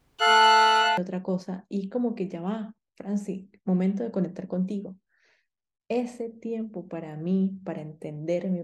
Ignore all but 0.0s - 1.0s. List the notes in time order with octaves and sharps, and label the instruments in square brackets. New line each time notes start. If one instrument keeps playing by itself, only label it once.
[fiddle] A3 F#6 [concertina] A4 F5